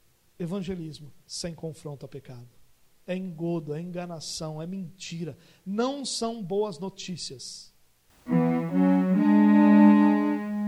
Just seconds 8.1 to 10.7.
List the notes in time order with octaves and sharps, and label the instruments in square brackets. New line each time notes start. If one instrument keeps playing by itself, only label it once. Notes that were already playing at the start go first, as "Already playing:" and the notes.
[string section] E3 [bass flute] B3
[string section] F#3 [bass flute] C#4
[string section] G#3 [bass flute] D4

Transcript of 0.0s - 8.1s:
evangelismo sem confronto ao pecado é engodo, é enganação, é mentira. Não são boas notícias.